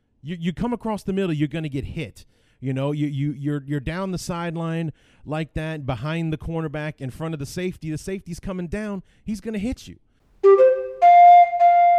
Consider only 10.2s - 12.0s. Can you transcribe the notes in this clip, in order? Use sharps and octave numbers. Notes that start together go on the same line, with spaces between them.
G4
C5
F5
F5